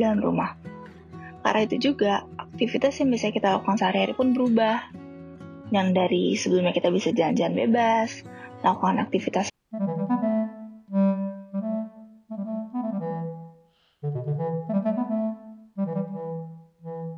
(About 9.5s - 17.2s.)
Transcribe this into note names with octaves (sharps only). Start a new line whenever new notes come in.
A3
G3
E3
G3
B3
A3
G3
G3
A3
A3
G3
A3
B3
A3
G3
E3
D3
B2
D3
E3
A3
G3
A3
B3
A3
G3
E3
G3
E3
E3